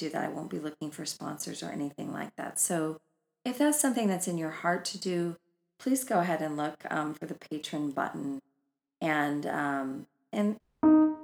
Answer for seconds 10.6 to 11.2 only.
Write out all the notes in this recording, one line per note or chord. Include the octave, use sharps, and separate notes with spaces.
D#4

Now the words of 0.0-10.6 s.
do that. I won't be looking for sponsors or anything like that. So if that's something that's in your heart to do, please go ahead and look um, for the Patreon button and um, and